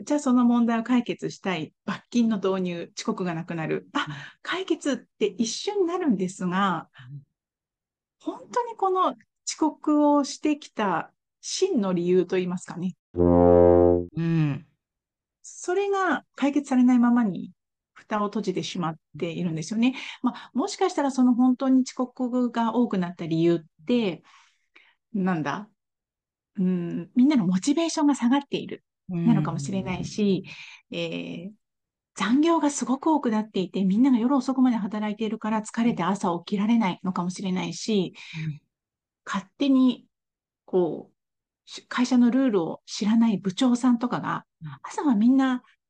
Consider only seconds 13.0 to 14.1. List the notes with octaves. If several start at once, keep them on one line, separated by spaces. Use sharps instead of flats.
F2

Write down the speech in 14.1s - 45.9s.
うん。それが解決されないままに蓋を閉じてしまっているんですよね。まあ、もしかしたらその本当に遅刻が多くなった理由って、なんだ？うん、みんなのモチベーションが下がっているなのかもしれないし、えー残業がすごく多くなっていて、みんなが夜遅くまで働いているから疲れて朝起きられないのかもしれないし、勝手に、こう、し会社のルールを知らない部長さんとかがうん、朝はみんな